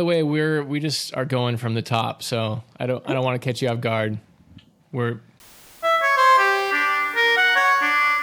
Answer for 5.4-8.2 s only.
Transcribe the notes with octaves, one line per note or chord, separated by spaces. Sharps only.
E5
C#5
C5
G4
D4
A#4
F#5
C#5
D4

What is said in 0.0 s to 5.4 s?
the way, we're we just are going from the top, so I don't I don't want to catch you off guard. We're